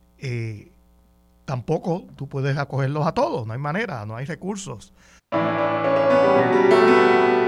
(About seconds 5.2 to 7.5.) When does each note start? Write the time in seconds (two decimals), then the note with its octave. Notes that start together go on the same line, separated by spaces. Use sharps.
5.32 A2 E3 D4
5.58 D4
5.84 C#4
5.96 C#4
6.10 B3
6.23 G3
6.35 B2 F#3
6.53 G3
6.71 A3
6.88 B3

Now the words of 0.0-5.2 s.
eh, tampoco tú puedes acogerlos a todos, no hay manera, no hay recursos